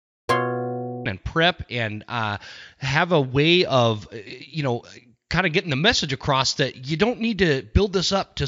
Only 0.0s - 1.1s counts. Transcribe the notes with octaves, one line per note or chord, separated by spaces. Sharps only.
B2 F4 C#5 C6